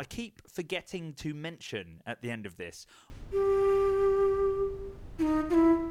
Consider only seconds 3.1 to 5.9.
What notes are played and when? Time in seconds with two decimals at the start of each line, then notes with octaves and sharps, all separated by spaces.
3.33 G4
5.19 E4
5.22 D#4
5.50 F4
5.54 E4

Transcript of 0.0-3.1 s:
I keep forgetting to mention at the end of this.